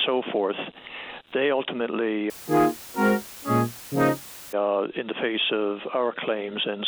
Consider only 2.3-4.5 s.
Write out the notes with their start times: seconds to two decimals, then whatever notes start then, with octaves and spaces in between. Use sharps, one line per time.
2.49 D#3 A#3 F4 G#4
2.97 G#3 C4 F#4 A#4
3.45 A#2 G#3 C#4 G#4
3.92 C#3 F3 A#3 D#4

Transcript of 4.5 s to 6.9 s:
uh, in the face of our claims and